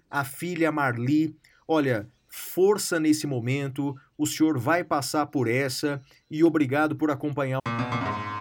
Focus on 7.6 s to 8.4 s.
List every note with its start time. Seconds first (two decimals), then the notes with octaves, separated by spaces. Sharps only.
7.66 A#2
7.79 B2
7.92 A#2
8.01 F#2
8.06 G#2